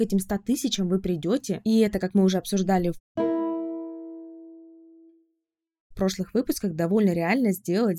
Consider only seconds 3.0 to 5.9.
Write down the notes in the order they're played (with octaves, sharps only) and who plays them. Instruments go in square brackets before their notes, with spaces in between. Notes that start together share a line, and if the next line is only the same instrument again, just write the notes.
[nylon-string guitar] E4 A#4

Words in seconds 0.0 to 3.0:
этим 100 тысячам вы придете, и это, как мы уже обсуждали в